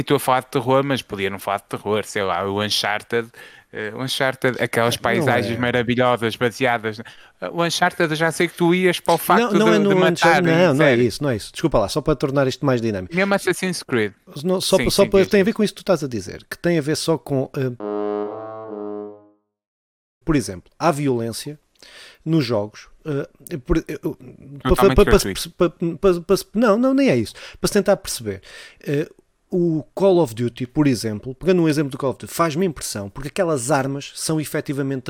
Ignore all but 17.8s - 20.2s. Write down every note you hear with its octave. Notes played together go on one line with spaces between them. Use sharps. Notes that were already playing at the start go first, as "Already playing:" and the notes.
Already playing: G#2
A2
G#2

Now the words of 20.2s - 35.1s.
por exemplo, há violência nos jogos. Uh, por, uh, para, para, para, não, não, nem é isso. Para se tentar perceber. Uh, o Call of Duty, por exemplo, pegando um exemplo do Call of Duty, faz-me impressão porque aquelas armas são efetivamente